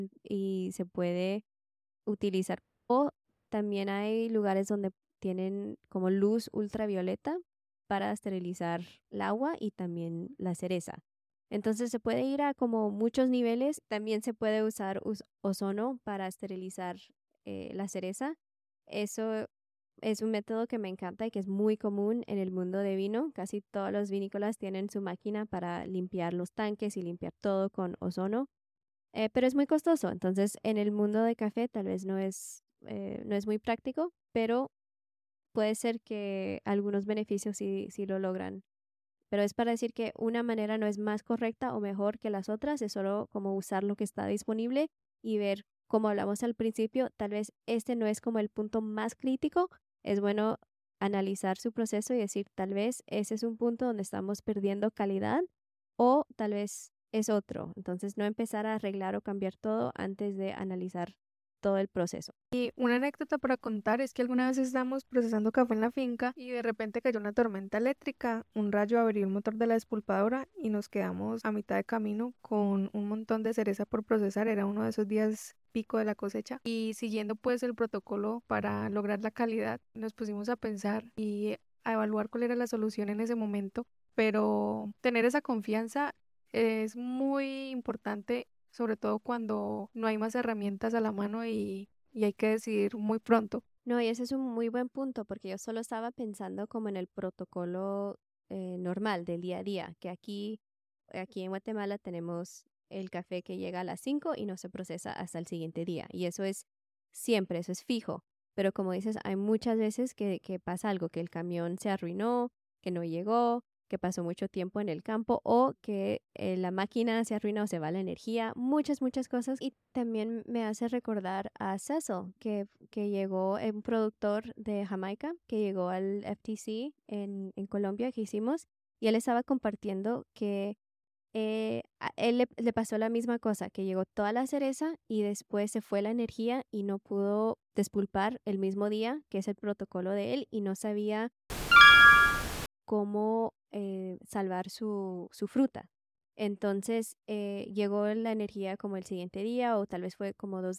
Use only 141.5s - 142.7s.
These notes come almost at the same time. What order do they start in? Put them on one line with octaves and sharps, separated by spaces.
F6 D6 G#6